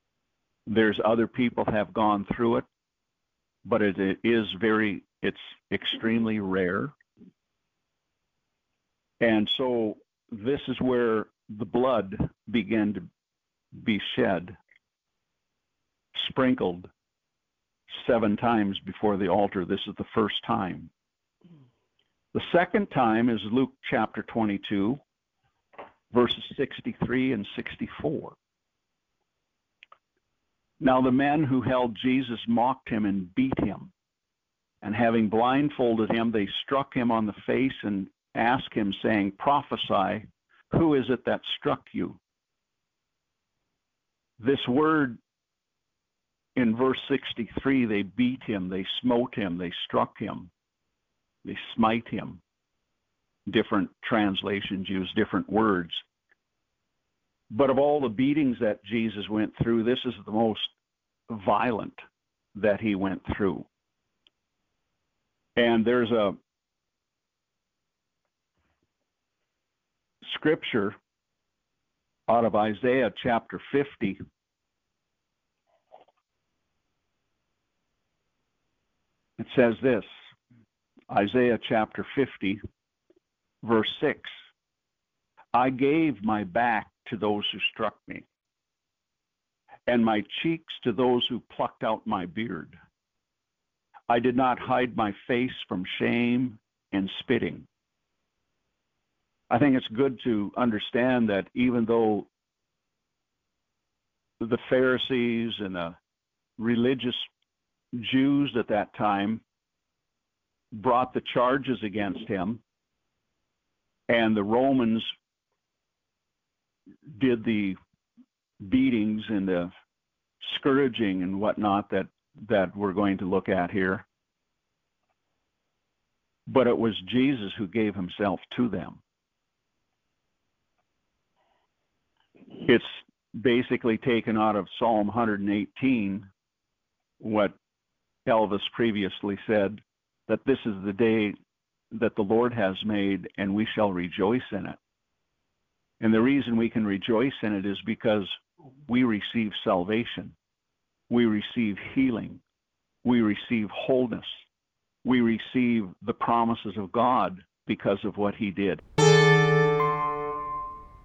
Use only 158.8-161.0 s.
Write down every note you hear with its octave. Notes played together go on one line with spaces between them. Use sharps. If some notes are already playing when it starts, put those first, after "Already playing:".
D3 D#3 G#4 A4
C6